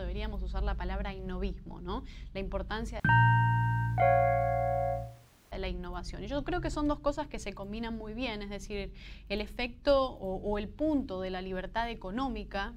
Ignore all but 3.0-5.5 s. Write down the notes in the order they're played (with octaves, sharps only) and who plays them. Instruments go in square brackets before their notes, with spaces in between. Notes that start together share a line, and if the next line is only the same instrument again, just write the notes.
[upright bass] A#1 [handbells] A#5 G6
[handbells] C#5 F5 F#5